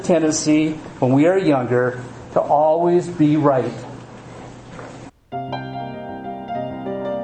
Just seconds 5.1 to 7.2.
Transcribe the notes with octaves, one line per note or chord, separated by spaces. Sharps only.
C3 F5
C2 G5
G3
F5
A#3
C3 D#5
C2
G3 F5
A#3
F5
C3 D#5
C2
G3 D5
A#3 D5